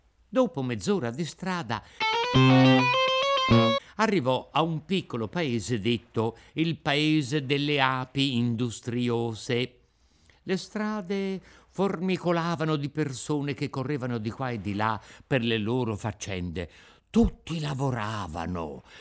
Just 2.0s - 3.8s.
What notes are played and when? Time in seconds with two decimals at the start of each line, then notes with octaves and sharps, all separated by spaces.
2.02 A4
2.14 A#4
2.24 B4
2.36 C3 C5
2.50 F#4
2.65 G4
2.79 B4
2.94 C5
3.08 C5
3.23 C#5
3.37 C5
3.51 A#2 C#5